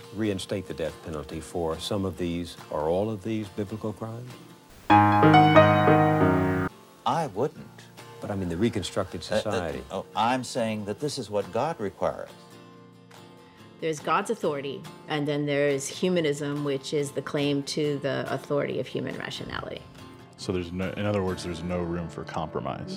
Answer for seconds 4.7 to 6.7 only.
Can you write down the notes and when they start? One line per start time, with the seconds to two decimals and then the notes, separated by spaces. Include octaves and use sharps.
4.90 G#2 G#5
5.12 G#5
5.23 D#3
5.34 F#5
5.55 G#2 D#5
5.87 D#3
6.20 F#2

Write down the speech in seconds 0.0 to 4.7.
reinstate the death penalty for some of these or all of these biblical crimes?